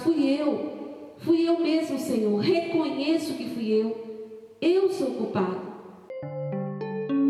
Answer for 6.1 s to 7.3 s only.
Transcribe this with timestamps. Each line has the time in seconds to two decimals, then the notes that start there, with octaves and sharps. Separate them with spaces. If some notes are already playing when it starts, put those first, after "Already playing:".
Already playing: C5
6.23 D3
6.52 G3
6.81 A4
7.09 C#4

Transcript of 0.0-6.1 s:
Fui eu, fui eu mesmo, Senhor. Reconheço que fui eu. Eu sou culpado.